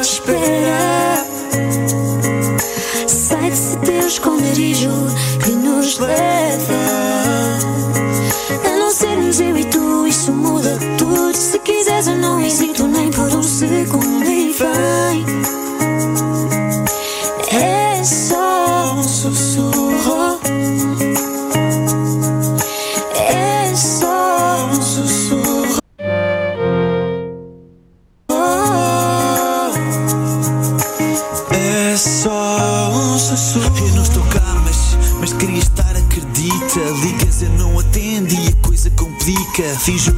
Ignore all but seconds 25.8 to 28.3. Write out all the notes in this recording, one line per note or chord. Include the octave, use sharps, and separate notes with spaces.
G2 F3 D5
F2 C3 F3 A#4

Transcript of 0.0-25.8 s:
espera. Sai desse teu esconderijo que nos leva a não sermos eu e tu. Isso muda tudo. Se quiseres, eu não hesito nem por um segundo.